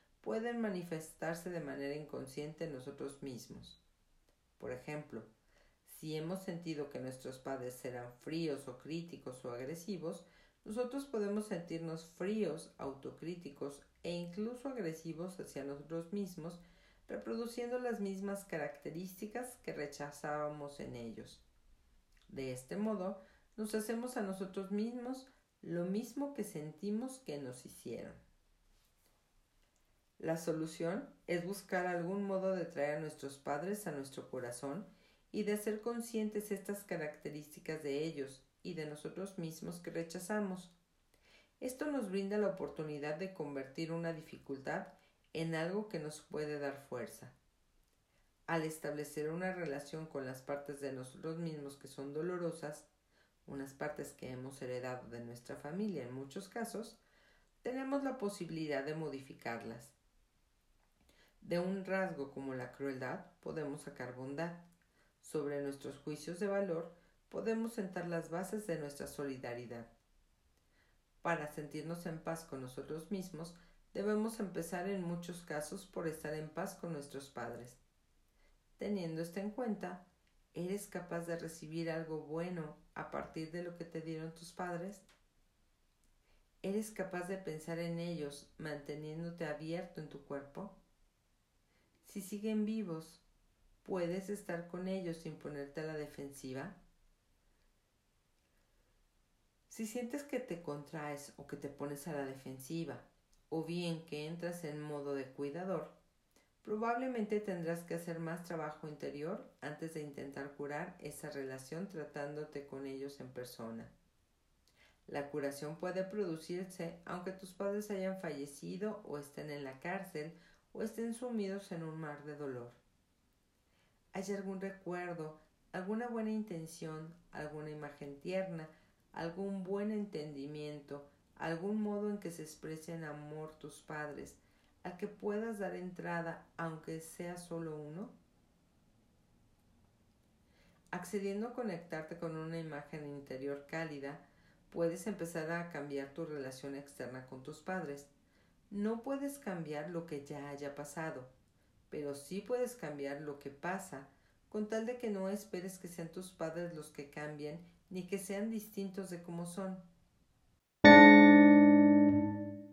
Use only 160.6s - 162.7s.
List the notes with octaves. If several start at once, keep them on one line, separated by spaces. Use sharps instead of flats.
G#2 D4 A6 A#6 C#7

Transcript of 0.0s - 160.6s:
pueden manifestarse de manera inconsciente en nosotros mismos. Por ejemplo, si hemos sentido que nuestros padres eran fríos o críticos o agresivos, nosotros podemos sentirnos fríos, autocríticos e incluso agresivos hacia nosotros mismos, reproduciendo las mismas características que rechazábamos en ellos. De este modo, nos hacemos a nosotros mismos lo mismo que sentimos que nos hicieron. La solución es buscar algún modo de traer a nuestros padres a nuestro corazón y de hacer conscientes estas características de ellos y de nosotros mismos que rechazamos. Esto nos brinda la oportunidad de convertir una dificultad en algo que nos puede dar fuerza. Al establecer una relación con las partes de nosotros mismos que son dolorosas, unas partes que hemos heredado de nuestra familia en muchos casos, tenemos la posibilidad de modificarlas. De un rasgo como la crueldad podemos sacar bondad sobre nuestros juicios de valor, podemos sentar las bases de nuestra solidaridad. Para sentirnos en paz con nosotros mismos, debemos empezar en muchos casos por estar en paz con nuestros padres. Teniendo esto en cuenta, ¿eres capaz de recibir algo bueno a partir de lo que te dieron tus padres? ¿Eres capaz de pensar en ellos manteniéndote abierto en tu cuerpo? Si siguen vivos, ¿Puedes estar con ellos sin ponerte a la defensiva? Si sientes que te contraes o que te pones a la defensiva, o bien que entras en modo de cuidador, probablemente tendrás que hacer más trabajo interior antes de intentar curar esa relación tratándote con ellos en persona. La curación puede producirse aunque tus padres hayan fallecido o estén en la cárcel o estén sumidos en un mar de dolor. ¿Hay algún recuerdo, alguna buena intención, alguna imagen tierna, algún buen entendimiento, algún modo en que se expresen amor tus padres, al que puedas dar entrada aunque sea solo uno? Accediendo a conectarte con una imagen interior cálida, puedes empezar a cambiar tu relación externa con tus padres. No puedes cambiar lo que ya haya pasado, pero sí puedes cambiar lo que pasa, con tal de que no esperes que sean tus padres los que cambien ni que sean distintos de como son.